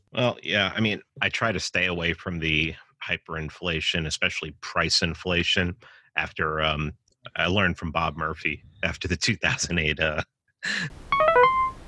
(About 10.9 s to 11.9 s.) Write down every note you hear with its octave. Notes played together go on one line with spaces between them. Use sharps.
C#6
D#5
E5
B4
C6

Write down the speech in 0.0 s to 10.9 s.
well, yeah. I mean, I try to stay away from the hyperinflation, especially price inflation. After um, I learned from Bob Murphy after the 2008 uh,